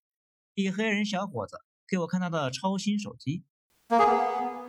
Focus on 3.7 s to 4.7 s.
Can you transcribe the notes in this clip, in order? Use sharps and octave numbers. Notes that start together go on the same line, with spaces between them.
A#3
G#4
B3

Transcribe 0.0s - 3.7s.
一黑人小伙子给我看他的超新手机，